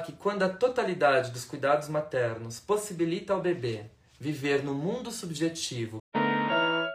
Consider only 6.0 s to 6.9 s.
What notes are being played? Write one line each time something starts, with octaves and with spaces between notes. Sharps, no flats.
D3 A3 B3 D#4 A#4
E3 C#5 E5 F6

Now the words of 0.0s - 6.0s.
que quando a totalidade dos cuidados maternos possibilita ao bebê viver no mundo subjetivo